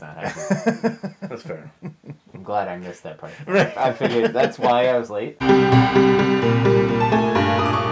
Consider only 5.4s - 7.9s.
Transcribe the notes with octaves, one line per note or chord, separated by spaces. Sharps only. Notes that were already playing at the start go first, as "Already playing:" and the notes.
Already playing: C2 G5
G3
C2
G3
G3
A#2
G3
A#2
A5
A3 G#5
G2
G2 D#6
D6
C#6